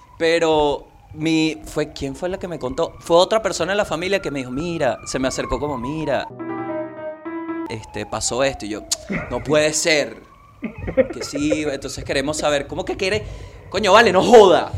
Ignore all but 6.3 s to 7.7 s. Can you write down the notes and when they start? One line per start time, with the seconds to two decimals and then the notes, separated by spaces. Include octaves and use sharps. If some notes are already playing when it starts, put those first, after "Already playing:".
Already playing: B2 G3
6.39 E4
6.49 G4
6.58 E4
6.68 D#4
6.97 D#4
7.25 E4
7.48 E4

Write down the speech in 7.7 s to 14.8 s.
este pasó esto." Y yo, "No puede ser." Que sí, entonces queremos saber cómo que quiere Coño, vale, no joda.